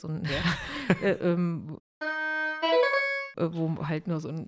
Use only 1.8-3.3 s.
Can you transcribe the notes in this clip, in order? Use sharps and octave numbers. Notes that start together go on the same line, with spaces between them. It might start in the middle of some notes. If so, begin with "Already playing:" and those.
D#4
E4
B4
C#5
C#5